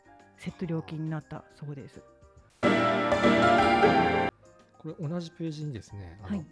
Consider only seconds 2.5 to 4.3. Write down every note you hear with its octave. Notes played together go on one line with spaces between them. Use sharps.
A#2 G3 A#3 D4 E4 E5
D5
A#2 G3 A#3 D4 E4 E5
F4 F5
G5
F4 F5
F2 E3 A3 D4 G4 G5